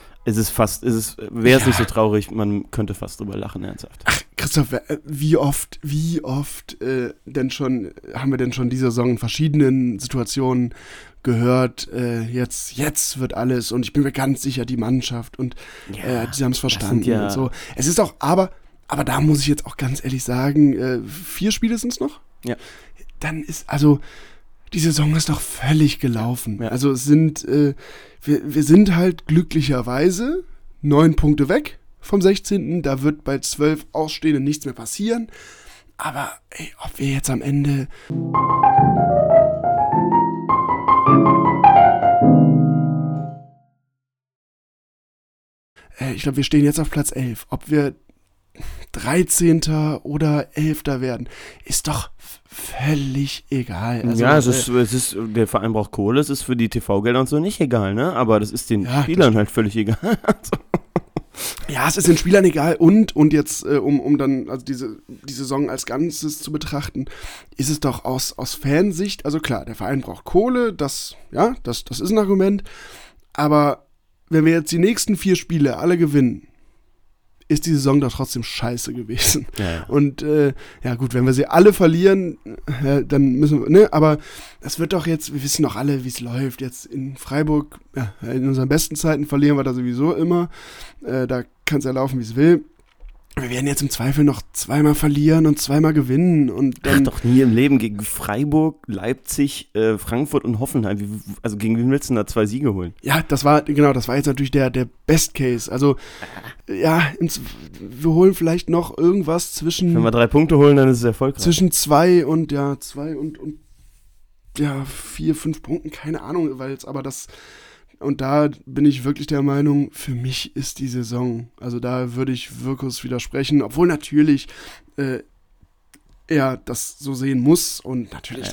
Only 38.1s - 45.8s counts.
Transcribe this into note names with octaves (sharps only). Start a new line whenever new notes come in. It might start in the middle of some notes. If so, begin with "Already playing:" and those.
Already playing: C3 E3 A3
C6
C6
G5
E2 C#3 F#3 A3 G5
F5
D5
D#5
E5
D#5
F5
G#5
E3 G#3 C4 F4 A5
A#5
C6
B5
C6
C#3 F3 G#3 C#4 E4 D6
C6
B5
G5
F5
F#5
F5
C3 D#3 G#3 B3 D4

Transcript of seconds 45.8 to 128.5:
äh, ich glaube, wir stehen jetzt auf Platz 11, ob wir 13. oder 11. werden, ist doch völlig egal. Also, ja, es ist, äh, es ist, der Verein braucht Kohle, es ist für die TV-Gelder und so nicht egal, ne? Aber das ist den ja, Spielern halt völlig egal. Ja, es ist den Spielern egal. Und, und jetzt, äh, um, um dann also diese, die Saison als Ganzes zu betrachten, ist es doch aus, aus Fansicht, also klar, der Verein braucht Kohle, das, ja, das, das ist ein Argument, aber wenn wir jetzt die nächsten vier Spiele alle gewinnen, ist die Saison doch trotzdem scheiße gewesen. Ja. Und äh, ja gut, wenn wir sie alle verlieren, äh, dann müssen wir, ne, aber das wird doch jetzt, wir wissen doch alle, wie es läuft. Jetzt in Freiburg, ja, in unseren besten Zeiten verlieren wir da sowieso immer. Äh, da kann es ja laufen, wie es will wir werden jetzt im Zweifel noch zweimal verlieren und zweimal gewinnen und dann. Ach, doch nie im Leben gegen Freiburg, Leipzig, äh, Frankfurt und Hoffenheim. Wie, also gegen wen willst du denn da zwei Siege holen? Ja, das war, genau, das war jetzt natürlich der, der Best Case. Also, ja, ins, wir holen vielleicht noch irgendwas zwischen. Wenn wir drei Punkte holen, dann ist es erfolgreich. Zwischen zwei und, ja, zwei und, und, ja, vier, fünf Punkten, keine Ahnung, weil jetzt aber das und da bin ich wirklich der Meinung, für mich ist die Saison, also da würde ich Wirkus widersprechen, obwohl natürlich äh, er das so sehen muss und natürlich, ja.